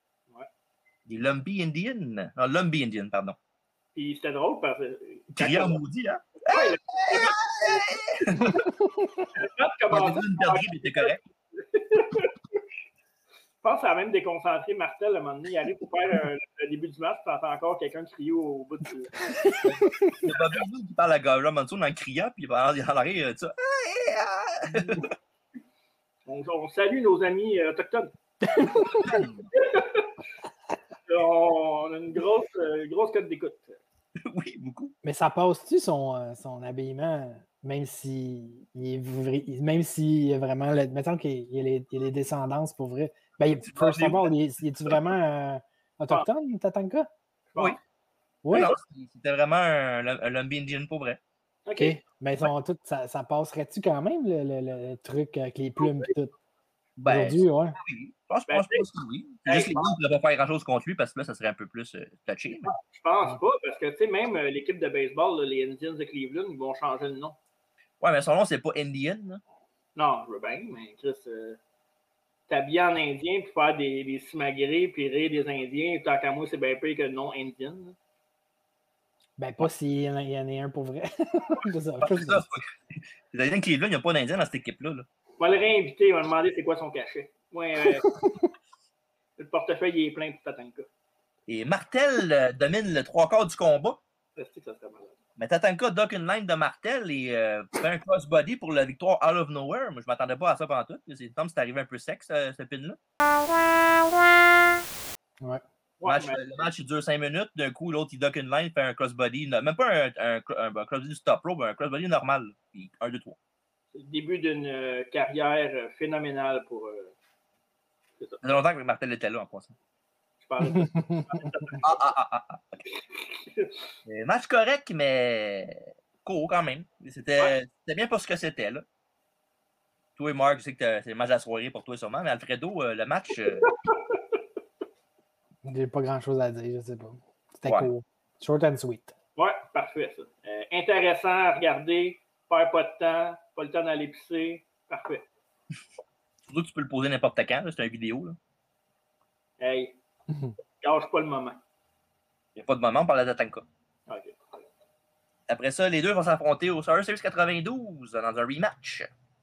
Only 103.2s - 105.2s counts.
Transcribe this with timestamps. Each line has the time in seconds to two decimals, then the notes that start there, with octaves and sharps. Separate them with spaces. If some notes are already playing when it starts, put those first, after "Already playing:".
Already playing: D4
103.47 E4
104.12 F4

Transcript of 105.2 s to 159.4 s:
Ouais. Le Ouais, match, mais- le match, il dure 5 minutes. D'un coup, l'autre, il dock une line, fait un crossbody. Même pas un, un, un- un crossbody stop rope, un crossbody normal. Puis 1, 2, 3. c'est le début d'une euh, carrière euh, phénoménale pour. euh, c'est ça. Ça fait longtemps que Martel était là en passant. Je parle de Ah, ah, ah, ah, ah. match correct, mais court quand même. C'était Ouais. bien pour ce que c'était. là. Toi et Marc, je sais que t'as- c'est le match de la soirée pour toi sûrement, mais Alfredo, euh, le match, euh, J'ai pas grand chose à dire, je sais pas. C'était Ouais. cool. Short and sweet. Ouais, parfait, ça. Euh, intéressant à regarder, perd pas de temps, pas le temps d'aller pisser. Parfait. surtout que tu peux le poser n'importe quand. C'est une vidéo. là. Hey, gâche pas le moment. Il n'y a pas de moment, on parle. OK. Après ça, les deux vont s'affronter au Survivor Series 92 dans un rematch.